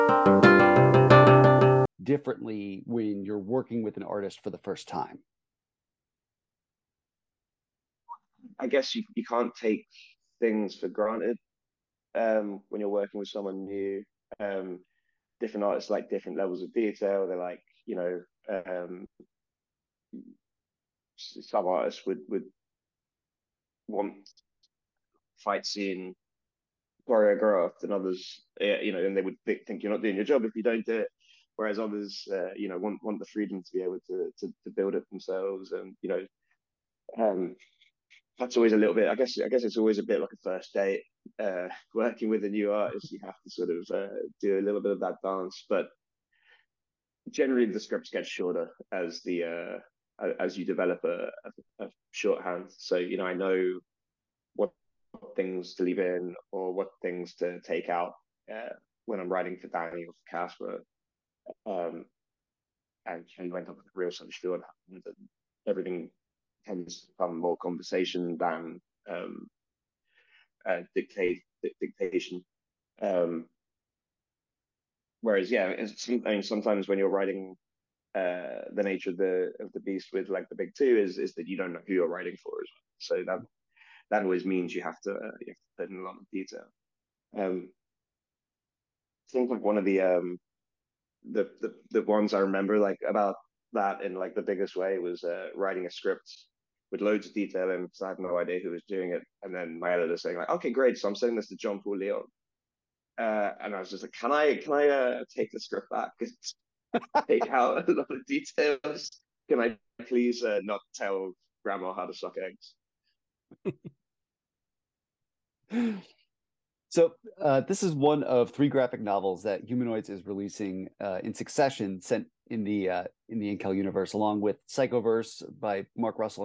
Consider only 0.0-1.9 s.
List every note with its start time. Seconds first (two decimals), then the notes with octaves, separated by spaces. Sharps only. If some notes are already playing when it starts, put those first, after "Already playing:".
Already playing: D4 A#4
0.09 C4
0.26 G2
0.43 G2 F4
0.59 G3
0.76 C3
0.94 C3
1.10 C3 D4
1.27 C3
1.44 D4
1.61 C3